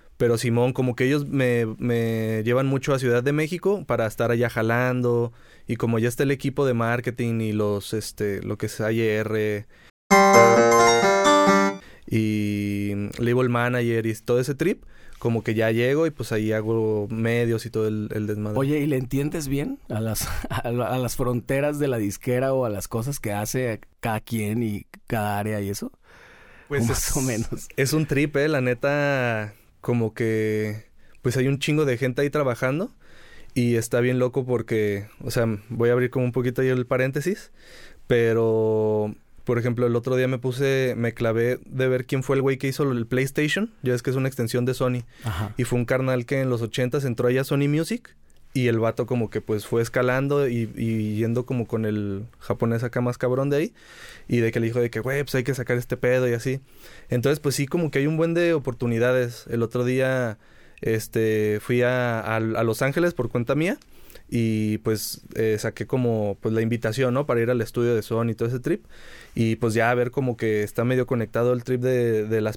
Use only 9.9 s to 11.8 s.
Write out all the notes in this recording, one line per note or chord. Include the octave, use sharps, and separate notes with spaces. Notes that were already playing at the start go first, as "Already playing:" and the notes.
G3 C6
A#2 C6
A#2
C6
F4
A#5
G3
D4 D6
G3